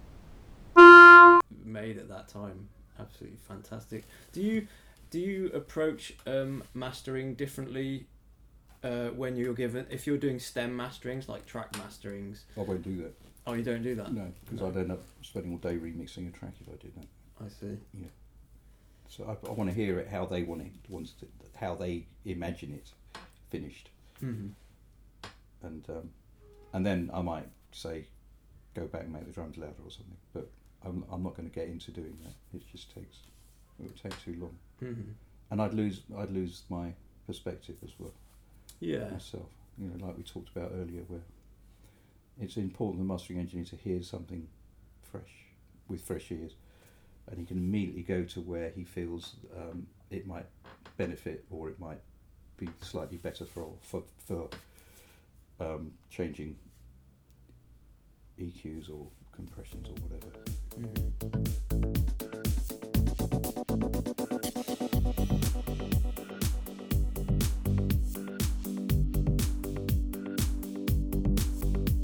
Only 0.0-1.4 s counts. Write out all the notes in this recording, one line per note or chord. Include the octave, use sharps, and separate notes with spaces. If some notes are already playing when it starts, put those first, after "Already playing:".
F4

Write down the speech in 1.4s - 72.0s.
made at that time. Absolutely fantastic. Do you do you approach um, mastering differently uh, when you're given if you're doing stem masterings like track masterings? I won't do that. Oh, you don't do that. No, because No. I'd end up spending all day remixing a track if I did that. I see. Yeah. So I, I want to hear it how they want it, wants to, how they imagine it finished. hmm and um, and then I might say, go back and make the drums louder or something. But I'm, I'm not going to get into doing that. It just takes it would take too long, hmm and I'd lose I'd lose my perspective as well Yeah. myself. You know, like we talked about earlier, where it's important the mastering engineer to hear something fresh with fresh ears, and he can immediately go to where he feels um, it might benefit or it might be slightly better for for for um, changing EQs or compressions or whatever. Mhm.